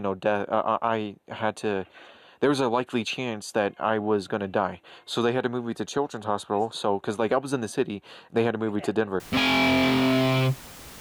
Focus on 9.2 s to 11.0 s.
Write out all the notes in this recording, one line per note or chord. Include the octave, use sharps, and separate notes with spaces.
C3 G#5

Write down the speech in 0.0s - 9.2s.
know death. Uh, I had to. There was a likely chance that I was gonna die, so they had to move me to Children's Hospital. So, cause like I was in the city, they had to move me to Denver.